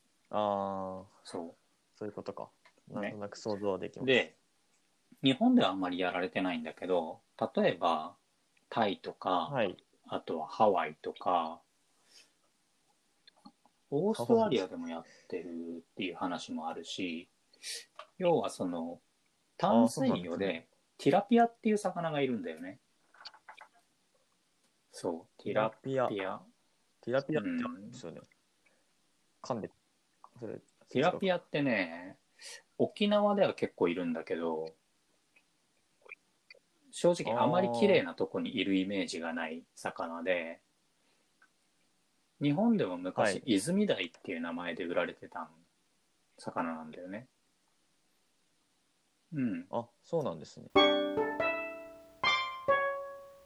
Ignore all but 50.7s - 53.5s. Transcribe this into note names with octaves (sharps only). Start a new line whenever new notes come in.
D4 G4 C#6
A4
E5
C6 D6
C#5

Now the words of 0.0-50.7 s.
ああ、そそういうことか。ねなんとなく想像はできまう。す。で、日本ではあんまりやられてないんだけど、例えば、タイとか、はい。あとはハワイとか、オーストラリアでもやってるっていう話もあるし、要はその、淡水魚でで、ティラピアっていう魚がいるんだよね。そう、ティラピア。ティラピアってうんあるんですよね。噛んで。それティラピア。アってね、沖縄では結構いるんだけど、正直あまり綺麗なとこにいるイメージがない魚で、日本でもは昔い、泉鯛っていう名前で売られてた魚なんだよね。うん。あ、そうなんですね。